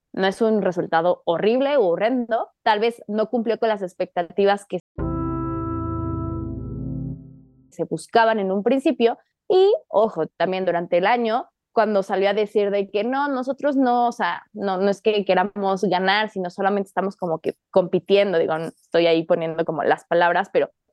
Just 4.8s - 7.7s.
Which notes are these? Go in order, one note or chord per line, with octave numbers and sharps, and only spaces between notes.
A1 E2 C3 E4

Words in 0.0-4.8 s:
no es un resultado horrible o horrendo, tal vez no cumplió con las expectativas que